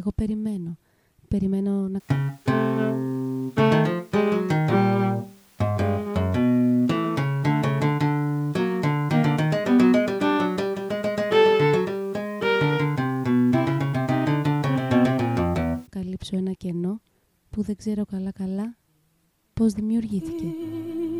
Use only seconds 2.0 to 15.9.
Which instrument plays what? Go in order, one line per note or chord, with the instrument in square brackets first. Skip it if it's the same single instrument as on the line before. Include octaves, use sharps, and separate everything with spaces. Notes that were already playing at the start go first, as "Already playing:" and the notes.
[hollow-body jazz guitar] C#3
[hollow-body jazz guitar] C3 [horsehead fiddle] A3
[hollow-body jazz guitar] C#3 [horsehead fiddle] A3
[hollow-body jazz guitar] D#3
F3
[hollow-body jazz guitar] G3 [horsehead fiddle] G#3
[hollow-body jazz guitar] F#3
D#3
[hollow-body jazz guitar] A#2 [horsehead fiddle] G3
[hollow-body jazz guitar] G#2
[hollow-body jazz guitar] G2 [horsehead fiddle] G#3
[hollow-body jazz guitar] F#2
B2
[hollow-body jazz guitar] E3 [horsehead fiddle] A3
[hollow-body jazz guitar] C#3
[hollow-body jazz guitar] D3 [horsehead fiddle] A3
[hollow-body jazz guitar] C#3
D3
D3
[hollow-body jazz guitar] F#3 [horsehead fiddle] A#3
[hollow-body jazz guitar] D3
[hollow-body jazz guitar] D#3 [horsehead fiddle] A#3
[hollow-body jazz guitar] D3
D#3
G#3
[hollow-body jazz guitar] G3 [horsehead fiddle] B3
[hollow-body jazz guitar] F#3
G#3
G3
[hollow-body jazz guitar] G3 [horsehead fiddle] D4
[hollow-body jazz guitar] F#3
G3
G3
G#3
G#3
G#3
[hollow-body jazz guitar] G3 [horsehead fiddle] A4
[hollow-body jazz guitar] G3
D3
F#3
G3
G#3
[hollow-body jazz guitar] G3 [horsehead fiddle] A#4
[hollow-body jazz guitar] D3
D3
C3
B2
[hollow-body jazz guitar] C3 [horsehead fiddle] E4
[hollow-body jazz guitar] C#3
C#3
C3
[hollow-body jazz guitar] C3 [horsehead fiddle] D#4
[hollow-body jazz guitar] D3
D3
[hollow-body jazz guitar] C#3 [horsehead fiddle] C4
[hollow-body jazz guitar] C3
B2
C3
A#2
F2
E2